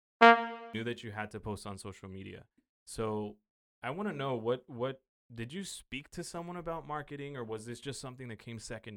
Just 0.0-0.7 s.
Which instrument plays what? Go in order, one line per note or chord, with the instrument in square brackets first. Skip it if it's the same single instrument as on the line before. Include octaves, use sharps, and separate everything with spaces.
[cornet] A#3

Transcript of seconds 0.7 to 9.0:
knew that you had to post on social media. So I want to know what what did you speak to someone about marketing or was this just something that came second